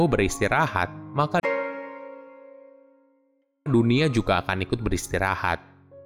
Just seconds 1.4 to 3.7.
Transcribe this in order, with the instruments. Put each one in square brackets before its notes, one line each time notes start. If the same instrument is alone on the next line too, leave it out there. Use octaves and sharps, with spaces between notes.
[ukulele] C#4 A#4 C5 C#5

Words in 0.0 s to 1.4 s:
beristirahat, maka